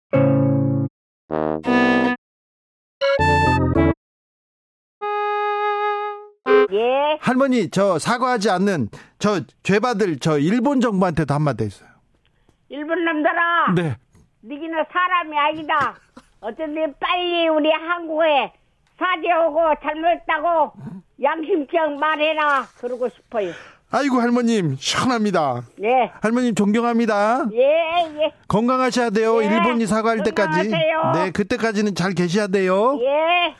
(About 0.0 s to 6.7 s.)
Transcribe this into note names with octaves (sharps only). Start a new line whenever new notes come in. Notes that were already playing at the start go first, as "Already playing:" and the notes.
A2 C#3 C#4 C5 C#5
D#2
C2 B3
C#5 B5 F6
F2 D3 A5
F2 C3 D#4
E2 D3 C#4 E4
G#4
C4 G#4 A4 B4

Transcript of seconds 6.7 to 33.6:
예. 할머니 저 사과하지 않는 저 죄 받을 저 일본 정부한테도 한마디 있어요. 일본 놈들아. 네. 니기는 사람이 아니다. 어쩐지 빨리 우리 한국에 사죄하고 잘못했다고 양심적 말해라. 그러고 싶어요. 아이고 할머님 시원합니다. 네. 할머님 존경합니다. 예, 예. 건강하셔야 돼요. 예, 일본이 사과할 때까지. 네, 그때까지는 잘 계셔야 돼요. 예.